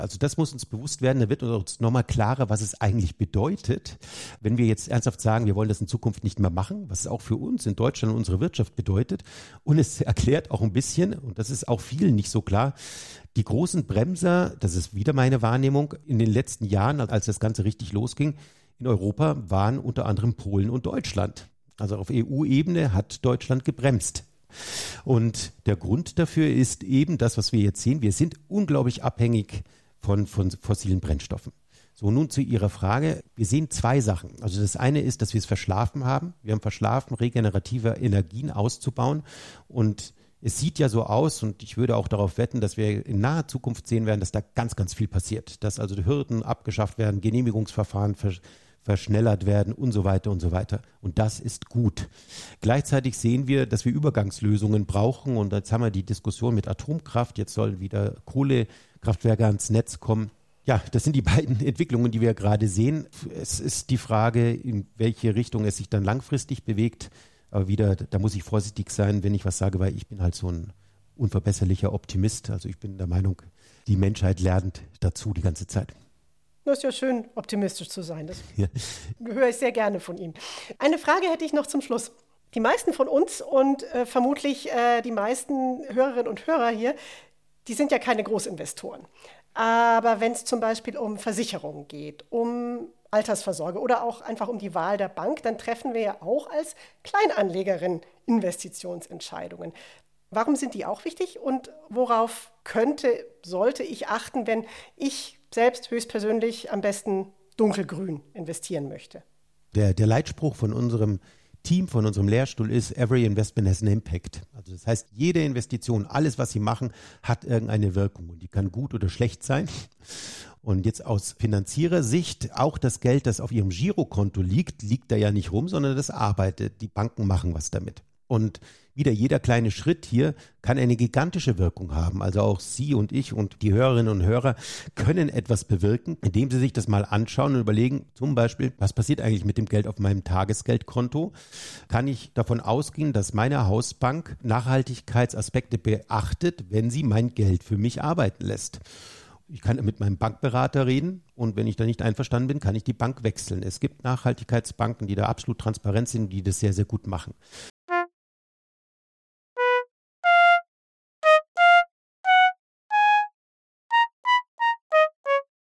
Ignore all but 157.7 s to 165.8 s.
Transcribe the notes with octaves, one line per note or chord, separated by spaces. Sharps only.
F4
B4
F5
D#5
F5
F#5
G#5
A#5
B5
A#5
D#5
C#5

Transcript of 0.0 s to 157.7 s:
Also das muss uns bewusst werden. Da wird uns nochmal klarer, was es eigentlich bedeutet, wenn wir jetzt ernsthaft sagen, wir wollen das in Zukunft nicht mehr machen, was es auch für uns in Deutschland und unsere Wirtschaft bedeutet. Und es erklärt auch ein bisschen, und das ist auch vielen nicht so klar, die großen Bremser, das ist wieder meine Wahrnehmung, in den letzten Jahren, als das Ganze richtig losging, in Europa waren unter anderem Polen und Deutschland. Also auf EU-Ebene hat Deutschland gebremst und der Grund dafür ist eben das, was wir jetzt sehen. Wir sind unglaublich abhängig von, von fossilen Brennstoffen. So, nun zu Ihrer Frage. Wir sehen zwei Sachen. Also das eine ist, dass wir es verschlafen haben. Wir haben verschlafen, regenerative Energien auszubauen. Und es sieht ja so aus, und ich würde auch darauf wetten, dass wir in naher Zukunft sehen werden, dass da ganz, ganz viel passiert. Dass also die Hürden abgeschafft werden, Genehmigungsverfahren verschnellert werden und so weiter und so weiter. Und das ist gut. Gleichzeitig sehen wir, dass wir Übergangslösungen brauchen. Und jetzt haben wir die Diskussion mit Atomkraft. Jetzt sollen wieder Kohlekraftwerke ans Netz kommen. Ja, das sind die beiden Entwicklungen, die wir gerade sehen. Es ist die Frage, in welche Richtung es sich dann langfristig bewegt. Aber wieder, da muss ich vorsichtig sein, wenn ich was sage, weil ich bin halt so ein unverbesserlicher Optimist. Also ich bin der Meinung, die Menschheit lernt dazu die ganze Zeit. Das ist ja schön, optimistisch zu sein. Das ja. höre ich sehr gerne von Ihnen. Eine Frage hätte ich noch zum Schluss. Die meisten von uns und äh, vermutlich äh, die meisten Hörerinnen und Hörer hier, die sind ja keine Großinvestoren. Aber wenn es zum Beispiel um Versicherungen geht, um Altersvorsorge oder auch einfach um die Wahl der Bank, dann treffen wir ja auch als Kleinanlegerin Investitionsentscheidungen. Warum sind die auch wichtig und worauf könnte, sollte ich achten, wenn ich selbst höchstpersönlich am besten dunkelgrün investieren möchte. Der, der Leitspruch von unserem Team, von unserem Lehrstuhl ist, every investment has an impact. Also das heißt, jede Investition, alles, was Sie machen, hat irgendeine Wirkung und die kann gut oder schlecht sein. Und jetzt aus Finanzierersicht, auch das Geld, das auf Ihrem Girokonto liegt, liegt da ja nicht rum, sondern das arbeitet. Die Banken machen was damit. Und wieder jeder kleine Schritt hier kann eine gigantische Wirkung haben. Also auch Sie und ich und die Hörerinnen und Hörer können etwas bewirken, indem Sie sich das mal anschauen und überlegen, zum Beispiel, was passiert eigentlich mit dem Geld auf meinem Tagesgeldkonto? Kann ich davon ausgehen, dass meine Hausbank Nachhaltigkeitsaspekte beachtet, wenn sie mein Geld für mich arbeiten lässt? Ich kann mit meinem Bankberater reden und wenn ich da nicht einverstanden bin, kann ich die Bank wechseln. Es gibt Nachhaltigkeitsbanken, die da absolut transparent sind, die das sehr, sehr gut machen.